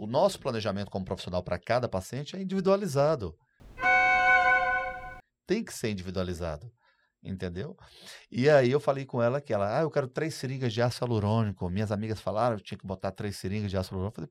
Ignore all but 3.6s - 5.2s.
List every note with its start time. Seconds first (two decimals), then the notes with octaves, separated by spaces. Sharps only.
3.79 C5 F#5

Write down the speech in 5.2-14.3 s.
tem que ser individualizado, entendeu? E aí eu falei com ela que ela, ah, eu quero três seringas de ácido hialurônico, minhas amigas falaram que tinha que botar três seringas de ácido hialurônico, eu falei,